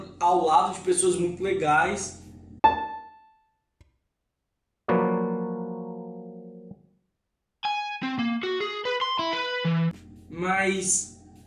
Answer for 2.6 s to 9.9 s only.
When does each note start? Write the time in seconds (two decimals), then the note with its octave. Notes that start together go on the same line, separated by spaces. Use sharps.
2.64 A5
4.88 F3 F#3 A#3 B4 C#5 D5
7.65 G#5
8.03 C4
8.19 A#3
8.43 F#4
8.60 G#4
8.85 B4
9.02 C6
9.19 E4
9.33 B4
9.65 E3